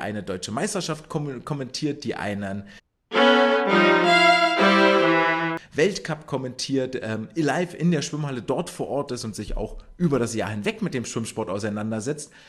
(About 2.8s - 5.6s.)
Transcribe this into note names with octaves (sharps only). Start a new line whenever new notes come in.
B3 C#4 A4
F3 G3 D#4
E4 F5
G3 E4 G4 C5
E3